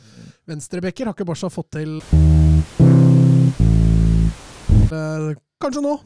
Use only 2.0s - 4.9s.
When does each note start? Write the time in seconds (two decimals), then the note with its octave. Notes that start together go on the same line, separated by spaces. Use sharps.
2.13 D#2
2.79 C3 E3
3.60 A1
4.69 D#1 G#2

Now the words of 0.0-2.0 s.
Venstrebacker har ikke Barca fått til.